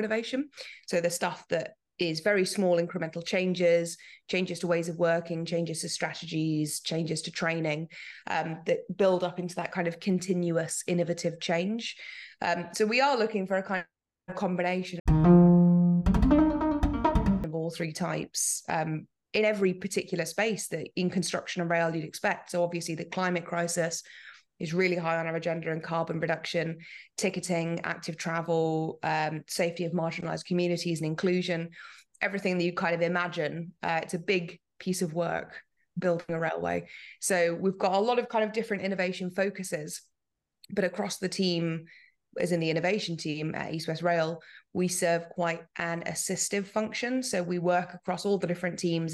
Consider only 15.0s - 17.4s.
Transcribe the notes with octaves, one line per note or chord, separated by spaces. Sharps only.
D#3
F3
G3
A3
C4
D4
D#4
D4
D#4
D4
D4
A#3
D#4
A3
G3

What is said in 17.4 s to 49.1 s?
of all three types. Um, in every particular space that in construction and rail you'd expect. So obviously the climate crisis is really high on our agenda and carbon reduction, ticketing, active travel, um, safety of marginalized communities and inclusion, everything that you kind of imagine. Uh, it's a big piece of work building a railway. So we've got a lot of kind of different innovation focuses, but across the team, as in the innovation team at East West Rail, we serve quite an assistive function. So we work across all the different teams